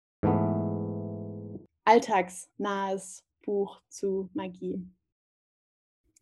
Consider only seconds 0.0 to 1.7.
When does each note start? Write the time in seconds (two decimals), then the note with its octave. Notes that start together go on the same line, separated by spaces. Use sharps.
0.23 G#2 E3 A3 B3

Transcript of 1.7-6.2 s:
alltagsnahes Buch zu Magie.